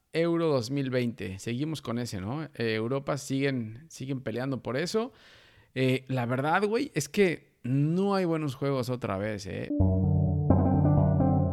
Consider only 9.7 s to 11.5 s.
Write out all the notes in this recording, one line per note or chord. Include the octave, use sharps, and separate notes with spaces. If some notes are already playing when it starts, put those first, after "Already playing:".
Already playing: D4
F#2
D3
D3
F#2 C4
B3
C4
D3
D4
F#2
D3 C4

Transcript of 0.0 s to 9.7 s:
Euro 2020. Seguimos con ese, ¿no? Eh, Europa siguen, siguen peleando por eso. Eh, la verdad, güey, es que no hay buenos juegos otra vez, ¿eh?